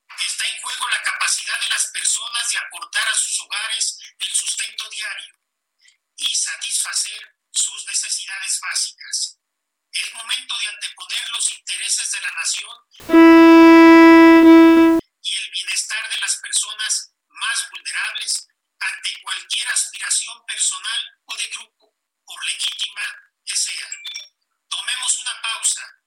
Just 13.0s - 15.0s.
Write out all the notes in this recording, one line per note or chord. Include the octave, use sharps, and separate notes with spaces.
E4
E4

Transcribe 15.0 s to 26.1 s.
y el bienestar de las personas más vulnerables ante cualquier aspiración personal o de grupo, por legítima que sea. Tomemos una pausa,